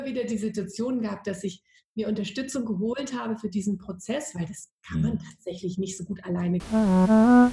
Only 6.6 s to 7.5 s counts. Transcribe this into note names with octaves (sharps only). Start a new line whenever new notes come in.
A3
F#3
A3
B3